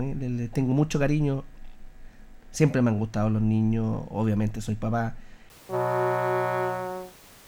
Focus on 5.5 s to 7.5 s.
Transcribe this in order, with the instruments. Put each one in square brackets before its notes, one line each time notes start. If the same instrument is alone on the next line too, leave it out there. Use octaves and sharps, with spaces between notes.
[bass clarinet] B2 [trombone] F#3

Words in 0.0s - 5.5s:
eh, les- les tengo mucho cariño. Siempre me han gustado los niños. Obviamente soy papá.